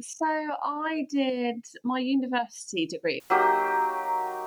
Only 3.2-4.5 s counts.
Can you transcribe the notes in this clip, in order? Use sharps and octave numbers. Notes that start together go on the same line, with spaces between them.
F#3 A#3 D#4 G4